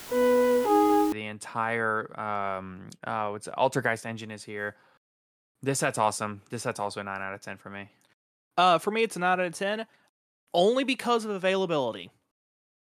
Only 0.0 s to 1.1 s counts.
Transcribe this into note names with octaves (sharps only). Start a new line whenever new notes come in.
B3 B4
C#4
D#4 G#4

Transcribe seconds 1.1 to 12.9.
The entire um, oh, it's Altergeist engine is here. This set's awesome. This set's also a nine out of ten for me. Uh, for me, it's a nine out of ten, only because of availability.